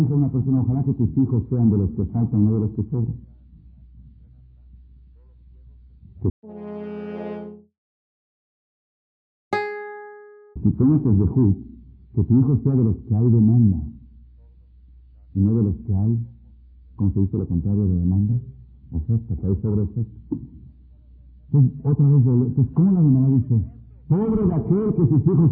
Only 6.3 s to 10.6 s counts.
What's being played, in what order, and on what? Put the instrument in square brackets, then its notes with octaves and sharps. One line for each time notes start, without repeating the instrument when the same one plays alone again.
[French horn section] F2 G#3
[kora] G#4